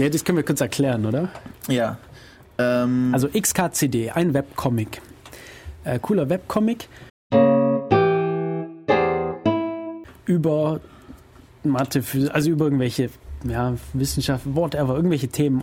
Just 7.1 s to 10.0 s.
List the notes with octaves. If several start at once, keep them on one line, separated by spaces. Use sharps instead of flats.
C#3 A#3
E3 G4
E2 C#3 G4 G#4 C5 D5
E4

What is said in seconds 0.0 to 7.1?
Ja, das können wir kurz erklären, oder? Ja. Ähm, Also XKCD, ein Webcomic. Äh, cooler Webcomic